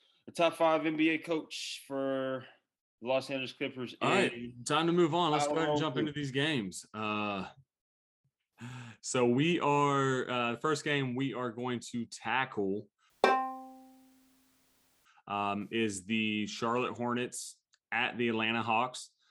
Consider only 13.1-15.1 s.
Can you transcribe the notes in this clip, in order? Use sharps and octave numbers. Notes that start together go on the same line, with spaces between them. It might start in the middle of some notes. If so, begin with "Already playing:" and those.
C4